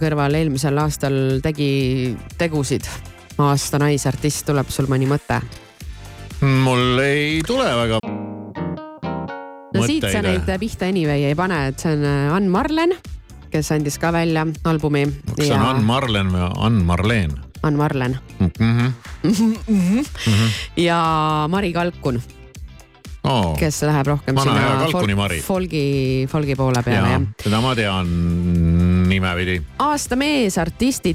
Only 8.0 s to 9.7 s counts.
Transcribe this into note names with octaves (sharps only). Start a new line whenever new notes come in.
G#2 G3 G#3 A#3
F2 D#3 D4 A#5
D#4
E2 G3 C4 E4 A#4
C#4 A#4 F#5